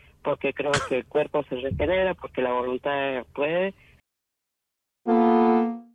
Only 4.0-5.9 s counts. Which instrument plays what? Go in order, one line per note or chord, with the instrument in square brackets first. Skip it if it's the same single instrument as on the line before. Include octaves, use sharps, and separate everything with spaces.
[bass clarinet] A#3 [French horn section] B3 F4 A4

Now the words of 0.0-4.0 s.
porque creo que el cuerpo se regenera, porque la voluntad puede,